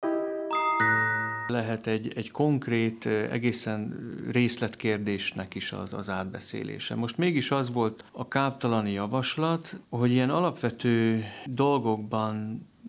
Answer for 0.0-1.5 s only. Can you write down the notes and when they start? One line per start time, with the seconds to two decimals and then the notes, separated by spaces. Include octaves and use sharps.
0.03 E4 G4 D#5
0.51 A#5 D#6 C7
0.80 A2 F#6 A#6 B6